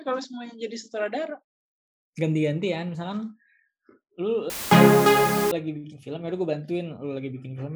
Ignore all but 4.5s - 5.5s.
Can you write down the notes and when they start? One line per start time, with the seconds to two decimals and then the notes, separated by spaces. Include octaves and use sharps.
4.71 C#3 F3 G#3 G#4
5.06 G#4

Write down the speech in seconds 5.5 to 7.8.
lagi bikin film ya udah gue bantuin lu lagi bikin film